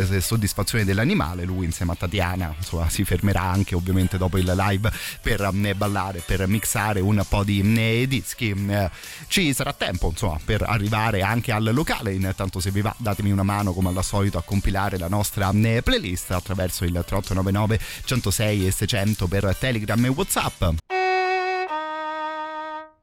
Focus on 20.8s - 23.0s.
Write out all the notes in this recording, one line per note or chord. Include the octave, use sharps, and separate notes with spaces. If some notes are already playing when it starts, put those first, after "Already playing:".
F#4
D#4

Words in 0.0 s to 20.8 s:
soddisfazione dell'animale. Lui insieme a Tatiana insomma si fermerà anche ovviamente dopo il live per eh, ballare per mixare un po' di eh, dischi Eh, ci sarà tempo insomma per arrivare anche al locale. Intanto se vi va datemi una mano come al solito a compilare la nostra eh, playlist attraverso il 3899 106 e 600 per Telegram e Whatsapp